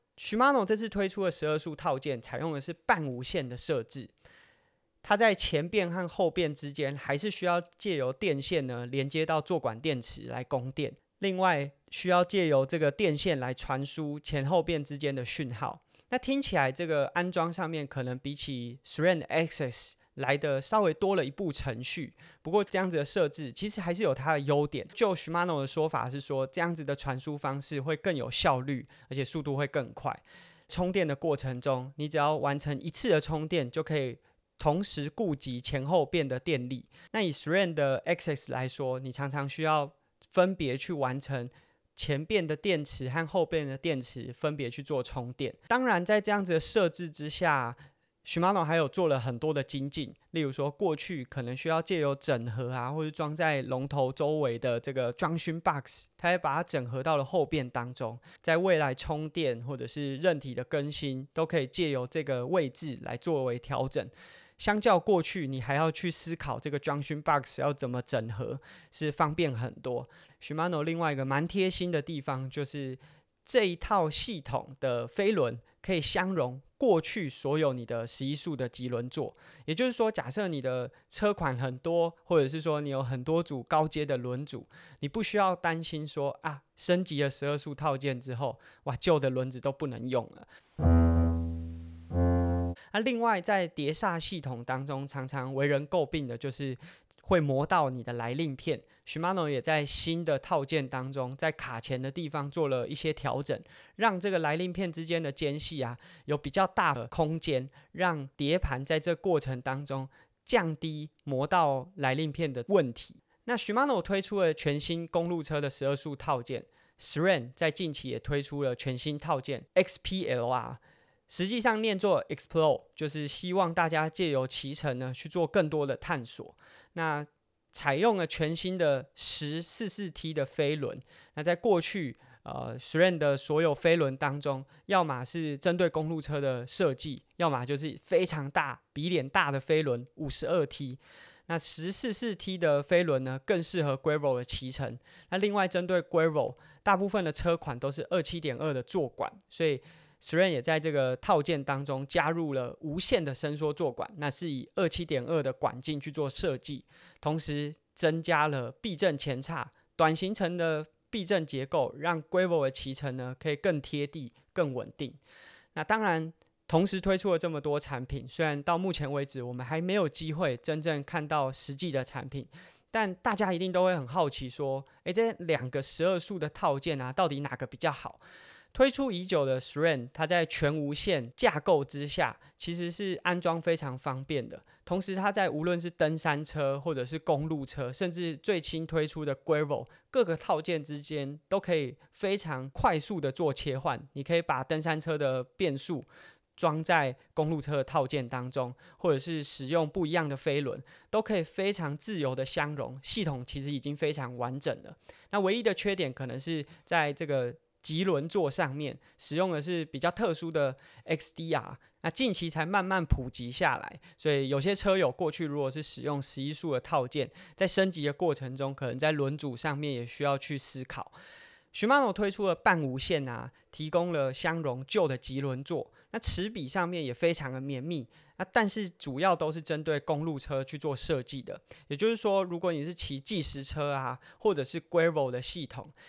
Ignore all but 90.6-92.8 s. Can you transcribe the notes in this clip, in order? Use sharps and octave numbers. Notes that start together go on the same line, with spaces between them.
E2
F2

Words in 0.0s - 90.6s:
Shimano 这次推出的十二速套件，采用的是半无线的设置。它在前变和后变之间，还是需要借由电线呢连接到坐管电池来供电。另外，需要借由这个电线来传输前后变之间的讯号。那听起来，这个安装上面可能比起 SRAN Access 来的稍微多了一步程序。不过，这样子的设置其实还是有它的优点。就 Shimano 的说法是说，这样子的传输方式会更有效率，而且速度会更快。充电的过程中，你只要完成一次的充电就可以。同时顾及前后变的电力。那以 SRAM 的 Access 来说，你常常需要 分别去完成前变的电池和后变的电池分别去做充电。当然，在这样子的设置之下，Shimano 还有做了很多的精进。例如说，过去可能需要借由整合啊，或者装在龙头周围的这个 Junction Box，它也把它整合到了后变当中。在未来充电或者是韧体的更新，都可以借由这个位置来作为调整。相较过去，你还要去思考这个 junction box 要怎么整合，是方便很多。Shimano 另外一个蛮贴心的地方，就是 这一套系统的飞轮可以相容。过去所有你的十一速的级轮座，也就是说，假设你的车款很多，或者是说你有很多组高阶的轮组，你不需要担心说啊，升级了十二速套件之后，哇，旧的轮子都不能用了。